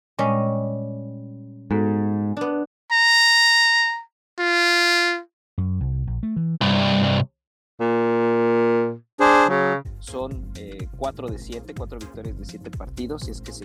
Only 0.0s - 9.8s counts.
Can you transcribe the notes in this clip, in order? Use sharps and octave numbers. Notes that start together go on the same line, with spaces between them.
A#2 G3 G#3 C#4 D#5
G#2 B3 F#4 A4
B3 D4
A#5
F4
F#2
C2
A#1
A3
E3
C2 G2
A#2
D4 G#4 C5
C#3 F#3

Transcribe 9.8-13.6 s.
son 4 eh, de 7, 4 victorias de 7 partidos, si es que se